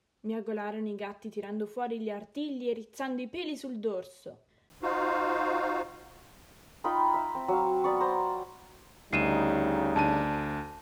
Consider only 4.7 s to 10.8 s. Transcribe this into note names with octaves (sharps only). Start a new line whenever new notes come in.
D#4 F4 F#4 C5 F5
D#4 F4 G5 B5
E5
C4
F#3 F5
B3 D5 C#6
C5 A#5
D2 C#3 G3 D#4 C7 D#7 E7
D2 D4 A5 D#7